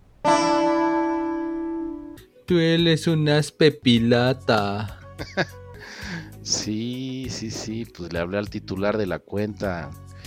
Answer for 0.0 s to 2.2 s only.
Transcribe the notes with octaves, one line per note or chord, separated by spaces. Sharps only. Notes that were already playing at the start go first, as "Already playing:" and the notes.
D4 E4